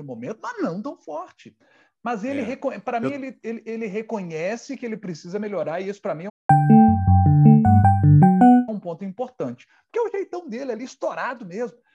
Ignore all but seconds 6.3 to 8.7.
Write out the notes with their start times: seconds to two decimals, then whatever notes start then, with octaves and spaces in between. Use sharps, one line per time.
6.49 D3 G5
6.70 A3
6.88 F#2
7.07 F#2
7.26 D3
7.45 A3
7.65 G2 F#5
7.84 G2 G5
8.04 D3
8.22 F#3 G5
8.41 B3 F#5